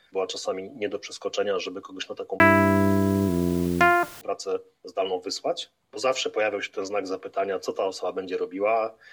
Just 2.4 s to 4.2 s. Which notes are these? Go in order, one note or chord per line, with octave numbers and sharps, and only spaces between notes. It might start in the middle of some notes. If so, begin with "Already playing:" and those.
Already playing: G2 E4
F2
F4